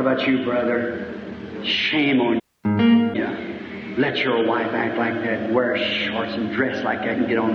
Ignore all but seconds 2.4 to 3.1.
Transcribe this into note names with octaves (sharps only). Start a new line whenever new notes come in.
G#2
A#3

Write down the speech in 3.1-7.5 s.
you. Let your wife act like that, wear shorts and dress like that and get on